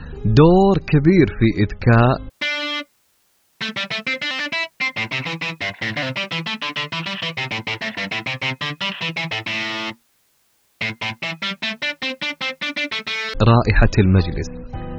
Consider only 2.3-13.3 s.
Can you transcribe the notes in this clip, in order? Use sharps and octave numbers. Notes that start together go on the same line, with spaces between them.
D4
A3
G3
A3
C4
D4
C4
D4
E4
C4
A2
C3
E3
E3
G2
A2
D3
C3
G3
E3
A3
D3
D3
E3
G3
E3
C3
A2
A2
A2
G2
A2
C3
C3
D3
G3
E3
E3
A2
A2
A2
A2
E3
G3
A3
D4
C4
D4
C4
D4
D4
A3
A3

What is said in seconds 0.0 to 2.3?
دور كبير في إذكاء